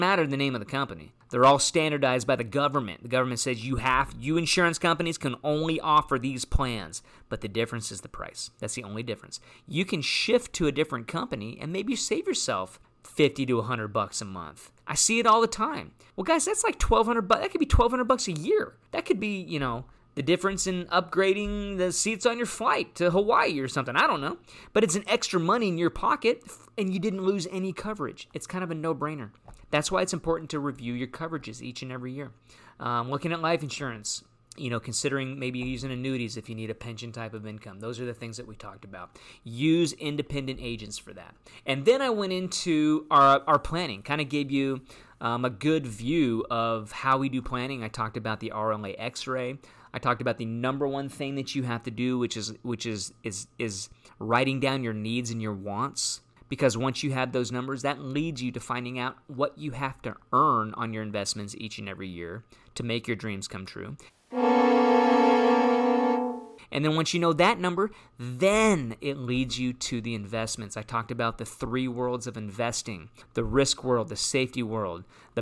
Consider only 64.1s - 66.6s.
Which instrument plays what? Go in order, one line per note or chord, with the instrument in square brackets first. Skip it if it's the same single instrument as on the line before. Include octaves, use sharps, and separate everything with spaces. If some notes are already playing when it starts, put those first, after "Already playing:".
[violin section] A#3 C#4 A4 [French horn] B3